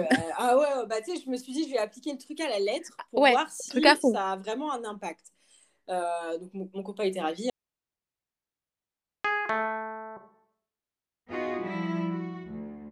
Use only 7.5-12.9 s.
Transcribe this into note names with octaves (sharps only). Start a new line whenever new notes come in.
G#4
A3
B3 D#4 F4 F#4 G#4
F3 G3 E4
F#4
D2